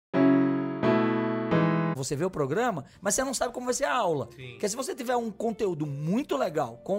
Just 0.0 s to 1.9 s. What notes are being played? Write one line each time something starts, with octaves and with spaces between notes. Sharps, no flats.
C#3 F#3 C#4 E4
B2 A3 E4
E3 G#3 D#4